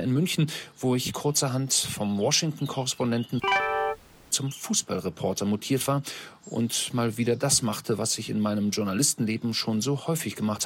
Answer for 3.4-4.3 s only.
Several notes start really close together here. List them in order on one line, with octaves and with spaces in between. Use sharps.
G4 B5 G5 D5 A4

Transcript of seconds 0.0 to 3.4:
in München, wo ich kurzerhand vom Washington-Korrespondenten